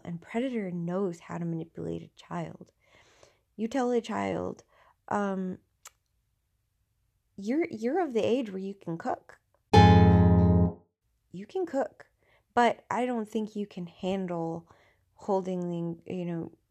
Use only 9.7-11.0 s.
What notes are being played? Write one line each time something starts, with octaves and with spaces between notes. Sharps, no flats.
F2 G#2 A4 G#5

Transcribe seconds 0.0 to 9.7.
And Predator knows how to manipulate a child. You tell a child, um, you're you're of the age where you can cook.